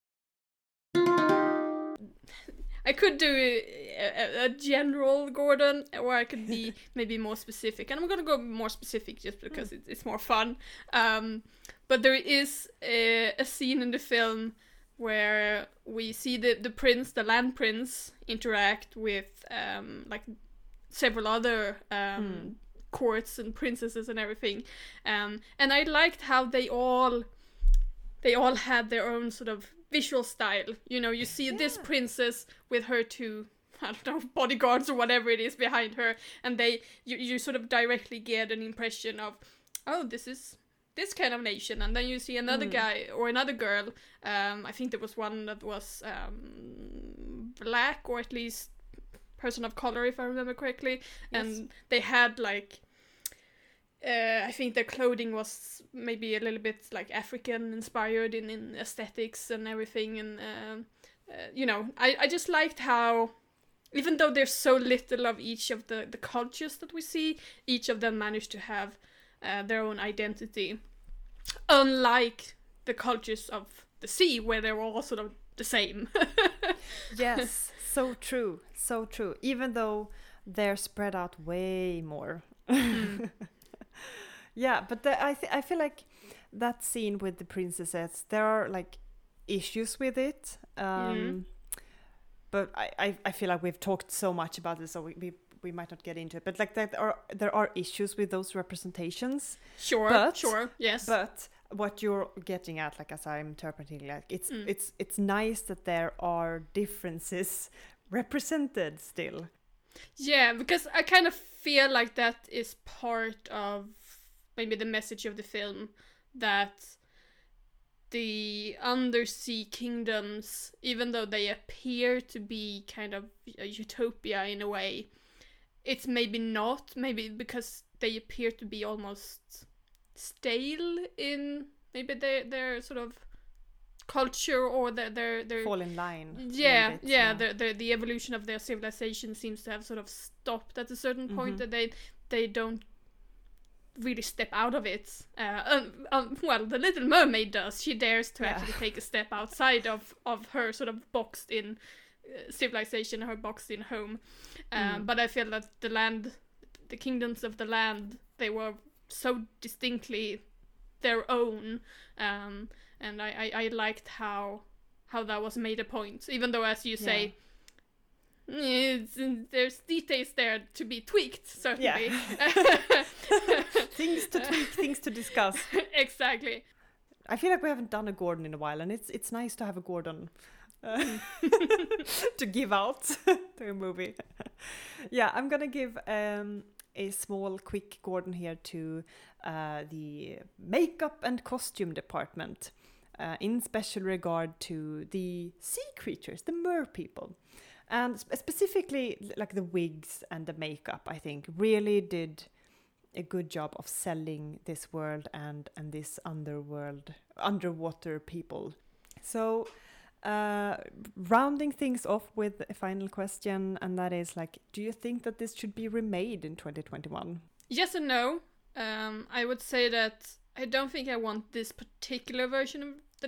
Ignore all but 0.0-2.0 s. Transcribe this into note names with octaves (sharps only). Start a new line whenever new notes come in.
F4
F4
D#4
G4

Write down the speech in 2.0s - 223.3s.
I could do a, a, general Gordon, or I could be maybe more specific. And I'm gonna go more specific just because mm. it's more fun. Um, but there is a, a, scene in the film where we see the, the prince, the land prince, interact with um, like several other um, mm. courts and princesses and everything. Um, and I liked how they all they all had their own sort of visual style. You know, you see yeah. this princess with her two I don't know bodyguards or whatever it is behind her, and they you you sort of directly get an impression of oh this is this kind of nation, and then you see another mm. guy or another girl. Um, I think there was one that was um, black or at least person of color if I remember correctly, yes. and they had like uh, I think their clothing was maybe a little bit like African inspired in, in aesthetics and everything. And, uh, uh, you know, I, I just liked how, even though there's so little of each of the, the cultures that we see, each of them managed to have uh, their own identity. Unlike the cultures of the sea, where they're all sort of the same. yes, so true, so true. Even though they're spread out way more. Mm. yeah, but the, I th- I feel like that scene with the princesses, there are like issues with it. Um, mm. But I, I, I feel like we've talked so much about this, so we, we we might not get into it. But like there are there are issues with those representations. Sure, but, sure, yes. But what you're getting at, like as I'm interpreting, like it's mm. it's it's nice that there are differences represented still. Yeah, because I kind of feel like that is part of maybe the message of the film that the undersea kingdoms, even though they appear to be kind of a utopia in a way, it's maybe not, maybe because they appear to be almost stale in maybe their their sort of culture or their their their Fall in line. yeah, bit, yeah, The, the the evolution of their civilization seems to have sort of stopped at a certain point Mhm. that they they don't really step out of it. Uh, um, um, well, the Little Mermaid does. She dares to Yeah. actually take a step outside of of her sort of boxed in uh, civilization, her boxed in home. Um, Mm. But I feel that the land, the kingdoms of the land, they were so distinctly their own, um, and I, I, I liked how how that was made a point, even though, as you say, it's, there's details there to be tweaked, certainly. things to tweak, things to discuss. exactly. I feel like we haven't done a Gordon in a while, and it's it's nice to have a Gordon uh, to give out to a movie. yeah, I'm gonna give um, a small, quick Gordon here to uh, the makeup and costume department. Uh, in special regard to the sea creatures, the mer people, and specifically like the wigs and the makeup, I think really did a good job of selling this world and and this underworld underwater people so uh rounding things off with a final question and that is like do you think that this should be remade in 2021 Yes and no. Um, I would say that I don't think I want this particular version of The